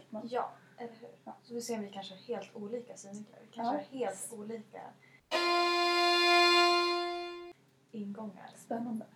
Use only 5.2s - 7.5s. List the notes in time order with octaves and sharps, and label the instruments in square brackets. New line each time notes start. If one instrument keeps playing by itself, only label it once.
[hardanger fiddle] F4 F5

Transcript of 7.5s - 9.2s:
ingångar. spännande.